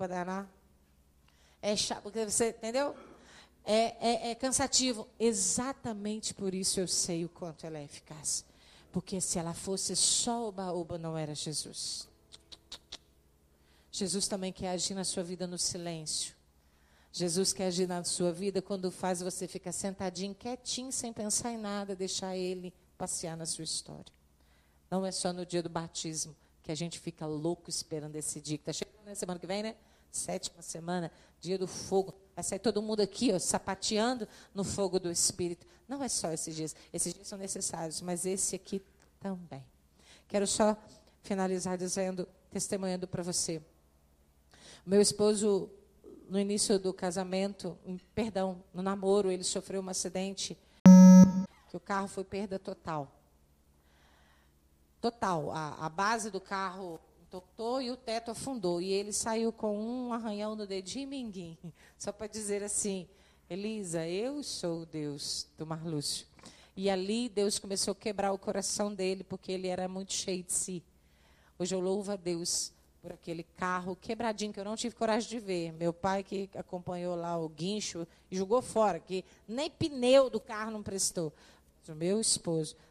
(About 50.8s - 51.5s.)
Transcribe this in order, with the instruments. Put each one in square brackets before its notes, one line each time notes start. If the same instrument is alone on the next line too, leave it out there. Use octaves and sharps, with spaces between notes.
[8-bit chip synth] F#3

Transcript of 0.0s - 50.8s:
para danar. É chato, porque você, entendeu? É, é, é cansativo. Exatamente por isso eu sei o quanto ela é eficaz. Porque se ela fosse só oba-oba, não era Jesus. Jesus também quer agir na sua vida no silêncio. Jesus quer agir na sua vida quando faz você ficar sentadinho, quietinho, sem pensar em nada, deixar Ele passear na sua história. Não é só no dia do batismo que a gente fica louco esperando esse dia, está chegando na semana que vem, né? Sétima semana, dia do fogo. Vai sair todo mundo aqui, ó, sapateando no fogo do Espírito. Não é só esses dias. Esses dias são necessários, mas esse aqui também. Quero só finalizar dizendo, testemunhando para você. Meu esposo, no início do casamento, perdão, no namoro, ele sofreu um acidente